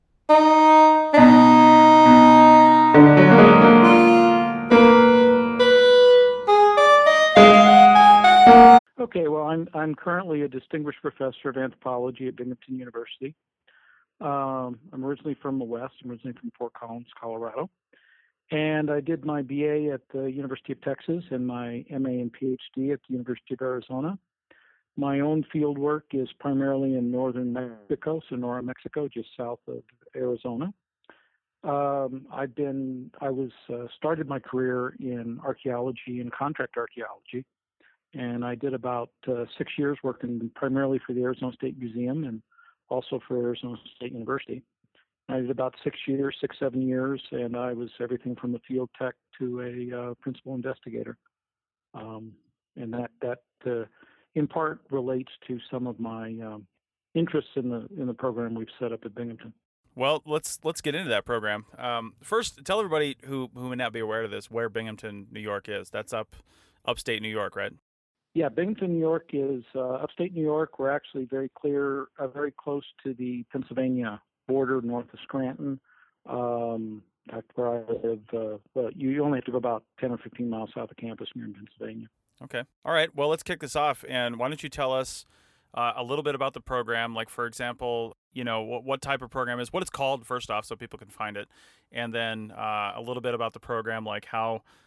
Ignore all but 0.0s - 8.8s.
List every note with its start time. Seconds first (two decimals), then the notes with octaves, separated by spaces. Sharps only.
0.29 D#4
1.14 D4
1.18 B2 D#4
2.06 B2
2.94 D3
3.17 F#3
3.31 A#3
3.38 G#3
3.61 A#3
3.83 F4
4.71 A#3 B4
5.60 B4
6.48 G#4
6.77 D5
7.06 D#5
7.36 G#3 F5
7.53 F5
7.65 F#5
7.95 G#5
8.25 F#5
8.47 A#3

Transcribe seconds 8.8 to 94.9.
Okay, well, I'm I'm currently a distinguished professor of anthropology at Binghamton University. Um, I'm originally from the West. I'm originally from Fort Collins, Colorado. And I did my BA at the University of Texas and my MA and PhD at the University of Arizona. My own field work is primarily in northern Mexico, Sonora, Mexico, just south of Arizona. Um, I've been, I was uh, started my career in archaeology and contract archaeology, and I did about uh, six years working primarily for the Arizona State Museum and also for Arizona State University. I did about six years, six, seven years, and I was everything from a field tech to a uh, principal investigator. Um, and that, that uh, in part relates to some of my um, interests in the, in the program we've set up at Binghamton. Well, let's let's get into that program. Um, first, tell everybody who who may not be aware of this where Binghamton, New York is. That's up upstate New York, right? Yeah, Binghamton, New York is uh, upstate New York. We're actually very clear, uh, very close to the Pennsylvania border, north of Scranton. Um, that's where I live. Uh, but you only have to go about 10 or 15 miles south of campus, you're in Pennsylvania. Okay. All right. Well, let's kick this off. And why don't you tell us uh, a little bit about the program? Like, for example, you know what, what type of program is, what it's called, first off, so people can find it, and then uh, a little bit about the program, like how